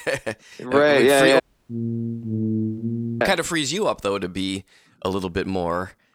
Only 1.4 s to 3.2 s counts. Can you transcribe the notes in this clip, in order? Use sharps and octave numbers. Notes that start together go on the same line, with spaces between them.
A#2
A2
A#2